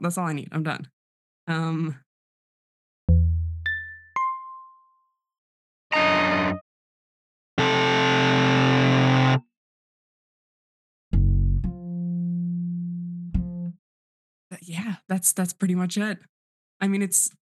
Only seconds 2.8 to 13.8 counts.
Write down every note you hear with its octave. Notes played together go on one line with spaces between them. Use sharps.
E2
A6
C6
F#2 D4 D#5 A#5
C3 A4
F#1
F3
F3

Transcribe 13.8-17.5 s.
yeah, that's that's pretty much it. I mean, it's